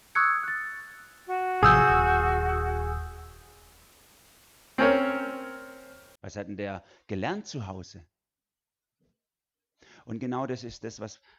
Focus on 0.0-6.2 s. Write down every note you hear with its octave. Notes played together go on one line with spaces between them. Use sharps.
C#6 D#6 E6 F#6 G#6 C#7
F#6 A6
F#4
A1 C3 F3 G#4 D#6 E6 G6
D#1
C4 C#4 A#4 C#5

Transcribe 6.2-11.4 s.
Was hat denn der gelernt zu Hause? Und genau das ist das, was